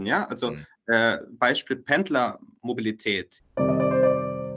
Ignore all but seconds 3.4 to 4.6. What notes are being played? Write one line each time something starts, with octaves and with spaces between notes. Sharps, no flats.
F2 C3 D#3 G3 D5
D#5
D5
C5
D5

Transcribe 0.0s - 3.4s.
Ja, also mhm. äh, Beispiel Pendlermobilität.